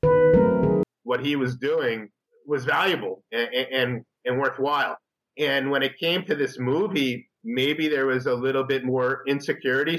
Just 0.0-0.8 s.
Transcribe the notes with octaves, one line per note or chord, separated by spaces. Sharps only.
D#3 B4
F#3 A3 C4 A#4
D#3 G#4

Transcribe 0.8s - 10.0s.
what he was doing was valuable and, and, and worthwhile. And when it came to this movie, maybe there was a little bit more insecurity